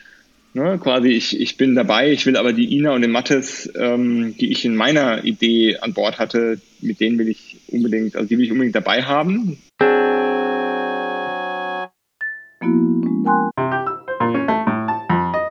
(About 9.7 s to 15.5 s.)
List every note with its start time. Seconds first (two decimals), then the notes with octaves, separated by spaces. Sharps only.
9.81 F#3 C4 D4 G#4 G#5
12.21 A6
12.61 F3 A#3 B3 E4 F#4
13.03 G#3 C#4
13.24 A#4 G5 G#5 C6 F#6
13.58 C3
13.72 G4
13.86 E6
14.08 C5
14.20 A#2
14.34 C#4
14.48 A3
14.67 A2
14.88 A5
15.10 F2
15.34 D#5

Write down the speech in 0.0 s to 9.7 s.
Ne, quasi, ich, ich bin dabei, ich will aber die Ina und den Mattes, ähm, die ich in meiner Idee an Bord hatte, mit denen will ich unbedingt, also die will ich unbedingt dabei haben.